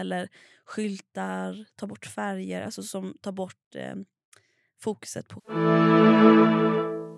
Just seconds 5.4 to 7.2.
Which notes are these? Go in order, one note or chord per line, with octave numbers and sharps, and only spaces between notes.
E3 A3 E4 A4 D5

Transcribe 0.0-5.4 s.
eller skyltar. Ta bort färger. Alltså som tar bort eh, fokuset på